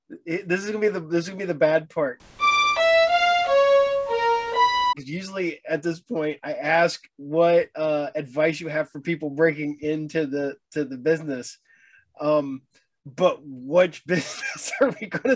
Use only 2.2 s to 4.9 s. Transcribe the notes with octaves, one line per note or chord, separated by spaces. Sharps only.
D6
E5
F5
C#5
A#4
B5